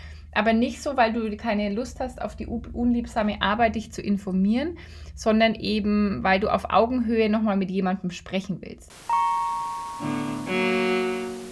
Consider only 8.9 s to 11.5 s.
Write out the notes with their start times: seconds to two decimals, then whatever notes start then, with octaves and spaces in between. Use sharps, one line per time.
9.09 A#5 C#6
9.99 A2 D3 B3
10.47 F#3 A#3